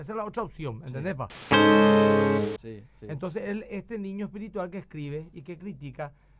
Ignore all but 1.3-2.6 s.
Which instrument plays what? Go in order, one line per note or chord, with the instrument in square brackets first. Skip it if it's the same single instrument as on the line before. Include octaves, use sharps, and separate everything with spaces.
[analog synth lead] G#2 [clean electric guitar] C#3 C#4 C5 [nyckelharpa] A4 D#5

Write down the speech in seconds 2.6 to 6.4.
Sí, sí. Entonces, él, este niño espiritual que escribe y que critica,